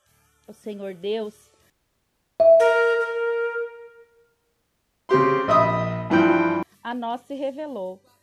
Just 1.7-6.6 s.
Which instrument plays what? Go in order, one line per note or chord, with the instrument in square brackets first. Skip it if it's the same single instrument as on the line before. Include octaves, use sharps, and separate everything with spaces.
[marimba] E5
[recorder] A#4
A#4
[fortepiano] C#3 C4 G4 C6
A#1 D#5 E5 B5 D#6
G2 E3 F3 G5